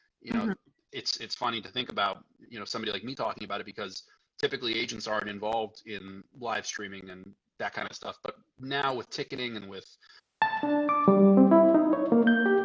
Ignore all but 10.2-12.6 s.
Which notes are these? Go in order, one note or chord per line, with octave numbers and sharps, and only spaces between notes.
A5
D4
D6
G3
C4
E4
D#4
C#5
A#3
G6
G4